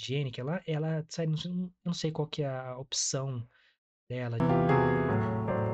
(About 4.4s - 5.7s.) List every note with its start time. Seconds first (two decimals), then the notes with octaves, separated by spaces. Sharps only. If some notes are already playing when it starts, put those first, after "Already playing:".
Already playing: E2 C3 E3
4.49 F4 G4
4.69 E2 C3 E3 F#4 G#4
5.09 A2 F#3
5.48 F#3 C5 D5
5.51 A2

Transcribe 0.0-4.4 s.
Jane, ela, ela sabe, não, não sei qual que é a opção dela